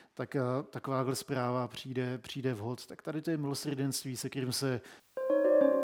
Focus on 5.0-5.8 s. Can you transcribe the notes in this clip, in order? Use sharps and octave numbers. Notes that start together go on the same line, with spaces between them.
C5
D#4 C#5
F#4 C5 D5
C#4 C5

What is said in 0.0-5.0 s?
tak a, takováhle zpráva přijde, přijde vhod. Tak tady to je milosrdenství, se kterým se